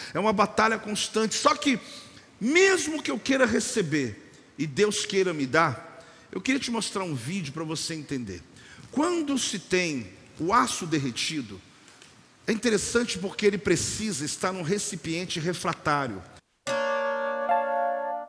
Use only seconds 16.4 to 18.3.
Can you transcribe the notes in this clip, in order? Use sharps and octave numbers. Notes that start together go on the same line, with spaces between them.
A#3 D4 C#5
C#5 F5 A5